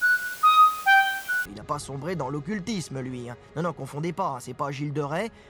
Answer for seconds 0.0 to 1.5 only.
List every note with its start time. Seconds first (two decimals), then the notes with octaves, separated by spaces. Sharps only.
0.01 F#6
0.43 D#6
0.86 G5
1.29 F#6